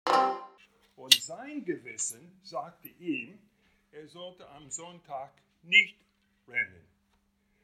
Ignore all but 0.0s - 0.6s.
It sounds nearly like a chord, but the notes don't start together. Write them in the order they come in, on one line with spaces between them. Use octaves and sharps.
F3 G3 C4